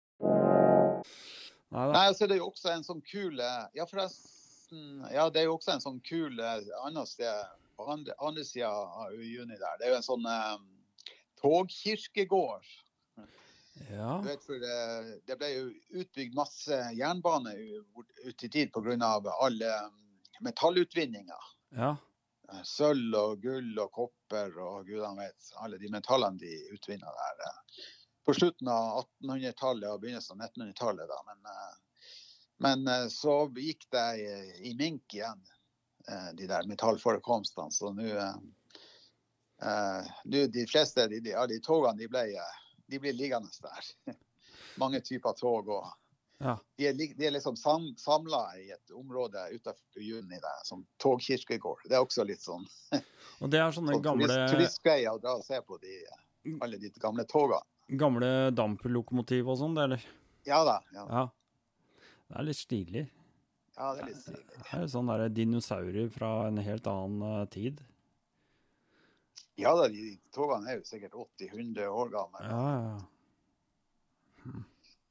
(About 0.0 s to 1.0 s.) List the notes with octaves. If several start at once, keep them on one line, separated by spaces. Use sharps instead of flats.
F#1 A2 F3 G#3